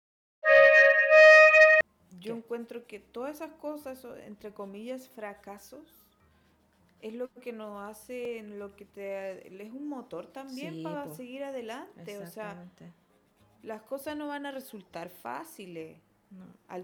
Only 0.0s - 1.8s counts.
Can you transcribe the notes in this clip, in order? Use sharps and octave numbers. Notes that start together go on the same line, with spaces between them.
C#5 D#5
D#5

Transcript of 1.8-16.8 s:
Yo ¿Qué? encuentro que todas esas cosas, entre comillas, fracasos, es lo que nos hace, lo que te es un motor también Sí, para po. seguir adelante. O sea, las cosas no van a resultar fáciles. No. Al